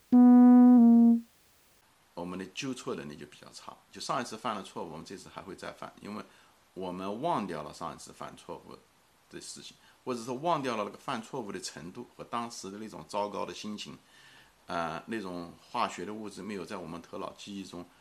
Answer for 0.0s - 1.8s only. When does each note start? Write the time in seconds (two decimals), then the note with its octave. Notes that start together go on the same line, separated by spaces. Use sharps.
0.13 B3
0.78 A#3